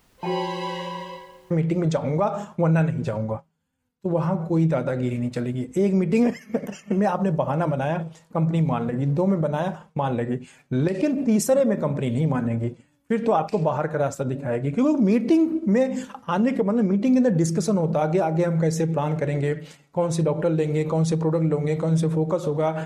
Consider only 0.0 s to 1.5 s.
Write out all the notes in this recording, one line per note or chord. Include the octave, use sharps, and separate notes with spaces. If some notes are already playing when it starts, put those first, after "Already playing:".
F3 F#4 C5 C#5 G5 A5 B5